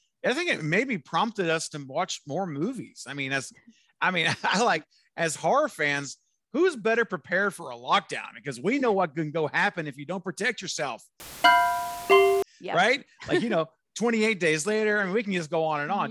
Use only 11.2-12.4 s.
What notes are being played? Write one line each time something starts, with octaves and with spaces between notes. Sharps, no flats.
F5 B5 F6 G6
G4 F5 C6